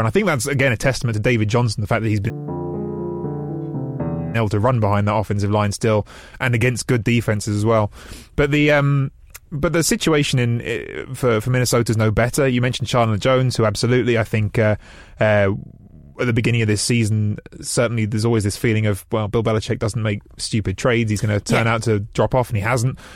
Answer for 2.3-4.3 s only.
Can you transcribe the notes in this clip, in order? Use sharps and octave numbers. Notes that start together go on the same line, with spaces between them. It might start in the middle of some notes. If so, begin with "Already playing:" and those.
Already playing: D3 F3
F2
G#3
F3
D3
E3
C3
E2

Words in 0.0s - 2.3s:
And I think that's, again, a testament to David Johnson, the fact that he's been